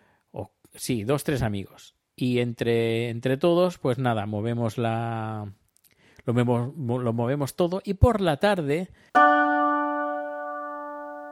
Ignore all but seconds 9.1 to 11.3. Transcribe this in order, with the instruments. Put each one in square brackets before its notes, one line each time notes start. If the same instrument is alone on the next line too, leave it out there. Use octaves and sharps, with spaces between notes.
[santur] D4 D5 F#5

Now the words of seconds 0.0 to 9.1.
o sí, dos, tres amigos. Y entre, entre todos, pues nada, movemos la. Lo movemos, lo movemos todo y por la tarde